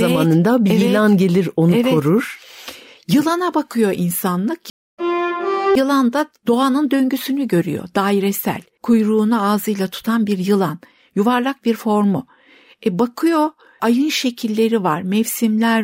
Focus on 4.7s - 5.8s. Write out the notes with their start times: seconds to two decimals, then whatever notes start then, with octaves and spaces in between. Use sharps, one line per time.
5.00 F4
5.42 G4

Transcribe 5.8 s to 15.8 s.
Yılan da doğanın döngüsünü görüyor. Dairesel. Kuyruğunu ağzıyla tutan bir yılan. Yuvarlak bir formu. E bakıyor ayın şekilleri var, mevsimler